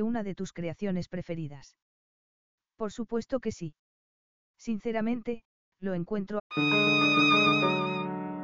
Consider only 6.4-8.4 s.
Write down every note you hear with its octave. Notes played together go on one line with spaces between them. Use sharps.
D3 D#6
G#3
D3
D4
D3
G#3
D3
F#3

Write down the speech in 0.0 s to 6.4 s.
una de tus creaciones preferidas? Por supuesto que sí. Sinceramente, lo encuentro